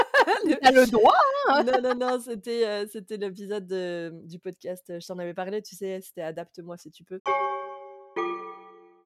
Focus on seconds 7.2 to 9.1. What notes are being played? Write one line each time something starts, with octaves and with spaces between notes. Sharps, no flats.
G4 C#5 G#5 C#6
F4 A4 G5 D6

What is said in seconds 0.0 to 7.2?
T'as le droit, hein non, non, non, c'était euh, c'était l'épisode de- du podcast. Je t'en avais parlé, tu sais, c'était Adapte-moi si tu peux.